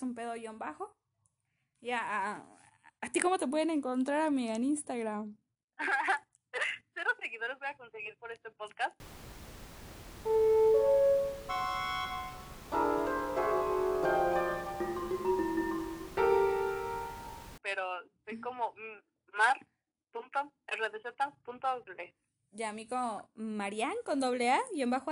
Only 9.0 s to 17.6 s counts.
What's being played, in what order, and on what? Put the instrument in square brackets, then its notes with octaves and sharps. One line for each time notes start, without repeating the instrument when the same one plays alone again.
[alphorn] A4
C#5
[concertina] F#5 C6 C#6 E6
[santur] D4 E4 G#4 A#4
C5
F#4 G#4 C5 E5
F3 F4 D#5 G5
D5 G5 D#6
[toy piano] F4
C6
F#4
A#5
E4
E4
C6
[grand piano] G4 A4 A#4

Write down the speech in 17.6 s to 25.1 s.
pero soy como mar.rdz.gle. Ya, a mí como Marian con doble A y en bajo